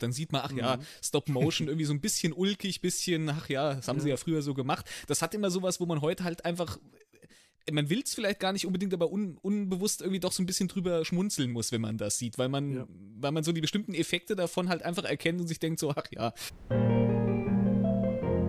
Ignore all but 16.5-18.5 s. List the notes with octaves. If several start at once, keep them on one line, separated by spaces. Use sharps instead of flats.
A#2 G3 A#3 C5
A#4
G#4
G4
A#2 G3 A#3 G#4
C5
E5
C5
F2 C3 F3 G#3 A#4